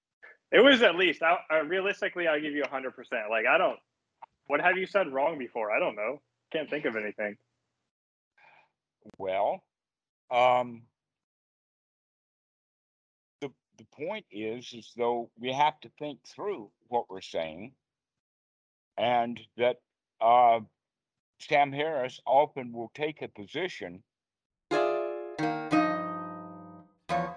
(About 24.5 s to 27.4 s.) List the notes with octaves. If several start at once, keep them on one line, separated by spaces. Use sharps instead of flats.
F4 G#4 D5 E5
D#3 A#3
G2 F3 D#4 D#5
E2 F3 C#5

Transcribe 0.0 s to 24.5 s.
It was at least, I, I, realistically, I'll give you 100%. Like, I don't, what have you said wrong before? I don't know. Can't think of anything. Well, um, the the point is, is though we have to think through what we're saying, and that uh, Sam Harris often will take a position.